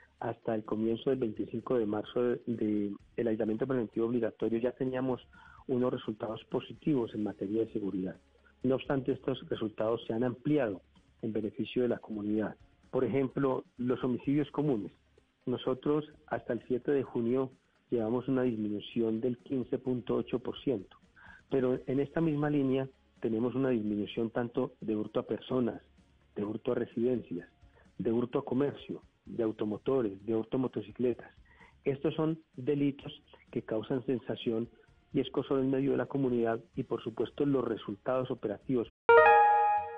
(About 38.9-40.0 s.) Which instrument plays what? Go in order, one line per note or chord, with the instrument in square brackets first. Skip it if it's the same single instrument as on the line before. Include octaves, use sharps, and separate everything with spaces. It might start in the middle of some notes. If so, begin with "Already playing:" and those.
[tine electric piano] A#4
D#5
G#5